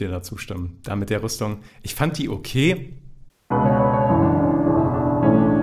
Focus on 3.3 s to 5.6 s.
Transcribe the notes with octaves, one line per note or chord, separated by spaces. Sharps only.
C#2 B2 B4
C#5
C#5
C#5
F#1 F#2 E3
D4
C#4
D4
F#1 E2 B2
E4
D4
B1 A2 E3 C#4
D4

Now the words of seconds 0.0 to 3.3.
dir dazu stimmen. Da mit der Rüstung, ich fand die okay,